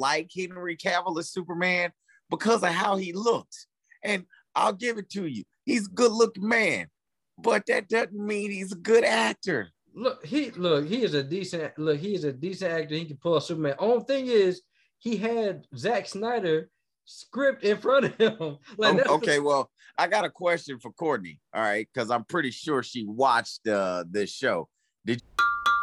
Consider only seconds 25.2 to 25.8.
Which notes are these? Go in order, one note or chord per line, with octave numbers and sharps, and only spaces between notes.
D6 F6
D6 F6